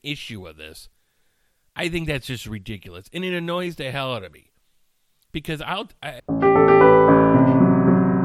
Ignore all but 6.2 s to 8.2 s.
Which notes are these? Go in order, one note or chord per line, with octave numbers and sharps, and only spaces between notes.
A1
G4
A1 A4
G4
A1 B4
A1
C3
F#3
F#3